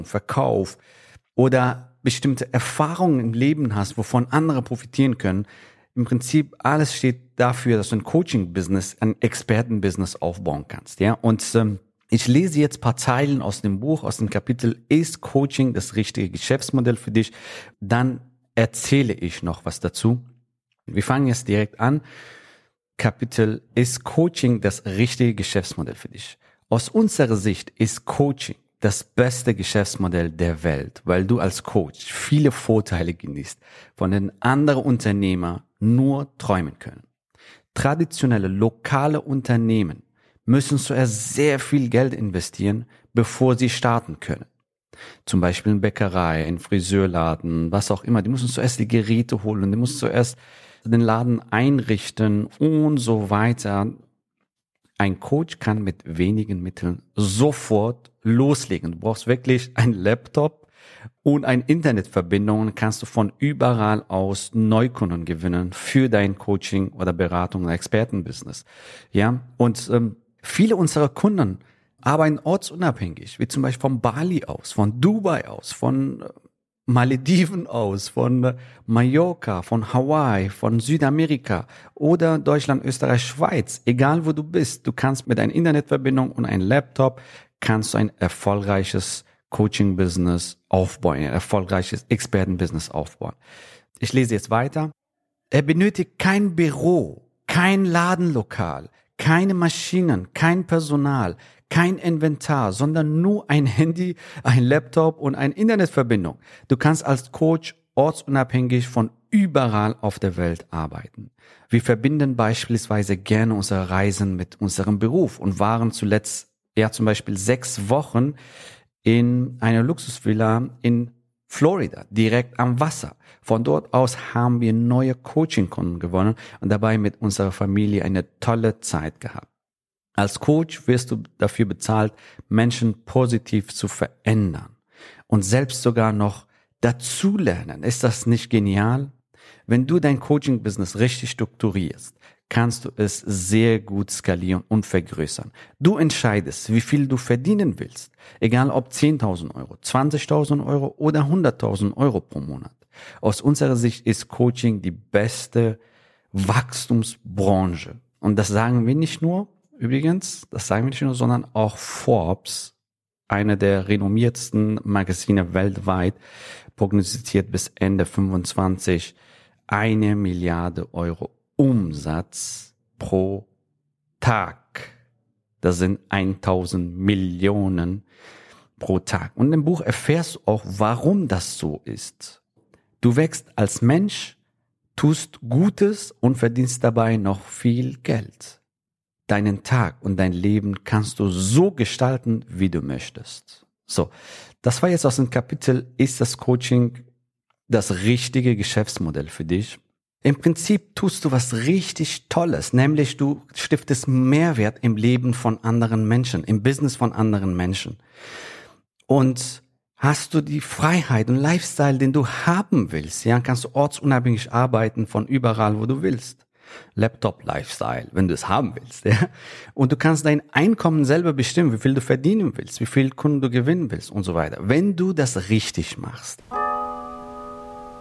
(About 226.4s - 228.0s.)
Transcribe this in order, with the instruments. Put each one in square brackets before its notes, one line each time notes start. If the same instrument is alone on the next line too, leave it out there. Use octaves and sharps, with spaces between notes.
[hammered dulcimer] B3 G#4 D5